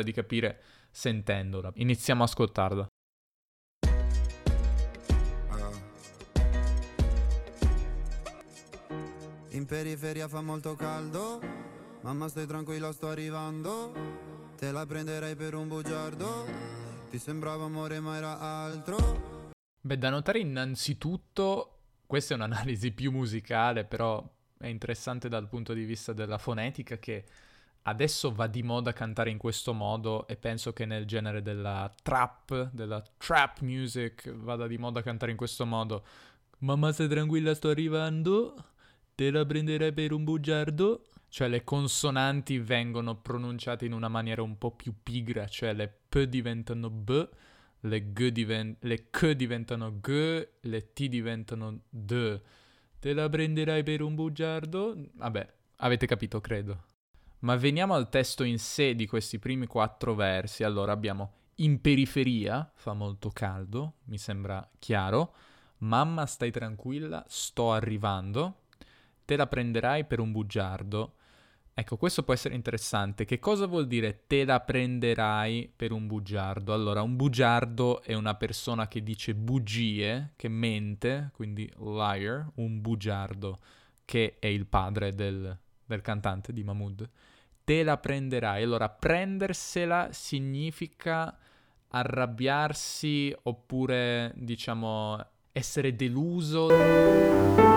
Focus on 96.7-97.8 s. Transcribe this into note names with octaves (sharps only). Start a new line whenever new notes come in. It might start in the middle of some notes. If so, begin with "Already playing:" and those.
Already playing: E3 B4
D4
G3
G2
A3 A4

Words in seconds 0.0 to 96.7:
di capire sentendola. Iniziamo a ascoltarla. In periferia fa molto caldo, mamma stai tranquilla sto arrivando, te la prenderei per un bugiardo, ti sembrava amore ma era altro. Beh, da notare innanzitutto, questa è un'analisi più musicale, però è interessante dal punto di vista della fonetica che adesso va di moda cantare in questo modo e penso che nel genere della trap, della trap music, vada di moda cantare in questo modo. Mamma stai tranquilla, sto arrivando. te la prenderai per un bugiardo? Cioè le consonanti vengono pronunciate in una maniera un po' più pigra, cioè le P diventano B, le, G diven- le K diventano G, le T diventano D. Te la prenderai per un bugiardo? Vabbè, avete capito, credo. Ma veniamo al testo in sé di questi primi quattro versi. Allora abbiamo in periferia, fa molto caldo, mi sembra chiaro. Mamma, stai tranquilla, sto arrivando. Te la prenderai per un bugiardo. Ecco, questo può essere interessante. Che cosa vuol dire te la prenderai per un bugiardo? Allora, un bugiardo è una persona che dice bugie, che mente, quindi liar, un bugiardo, che è il padre del, del cantante di Mahmood te la prenderai. Allora, prendersela significa arrabbiarsi oppure, diciamo, essere deluso